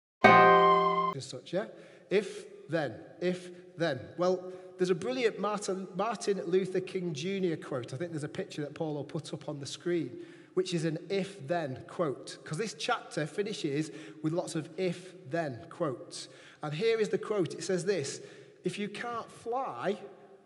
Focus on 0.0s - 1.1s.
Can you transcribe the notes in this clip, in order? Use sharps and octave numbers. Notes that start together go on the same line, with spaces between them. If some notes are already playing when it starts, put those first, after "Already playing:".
F3 G4 C5 D#5 F#5 C6